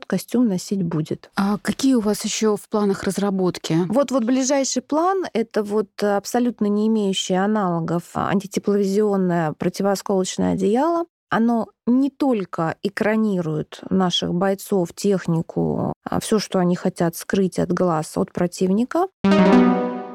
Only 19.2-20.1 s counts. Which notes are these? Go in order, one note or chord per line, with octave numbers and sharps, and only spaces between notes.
G3
D#4
F#3
G3
B3